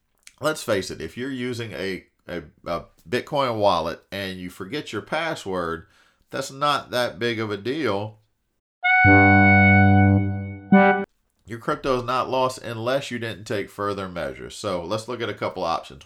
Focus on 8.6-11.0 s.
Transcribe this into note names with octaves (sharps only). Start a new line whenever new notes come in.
F#5
G2
G3 F#5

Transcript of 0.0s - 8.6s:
let's face it, if you're using a, a, a Bitcoin wallet and you forget your password, that's not that big of a deal.